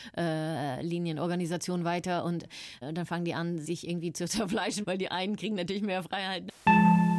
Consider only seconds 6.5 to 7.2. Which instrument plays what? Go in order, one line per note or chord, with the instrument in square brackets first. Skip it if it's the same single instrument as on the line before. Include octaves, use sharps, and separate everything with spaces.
[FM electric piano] F3 G#3 A5